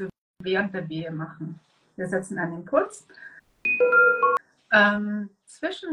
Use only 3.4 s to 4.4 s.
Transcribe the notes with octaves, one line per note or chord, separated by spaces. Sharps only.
D#7
B4
F6
A#4
C#6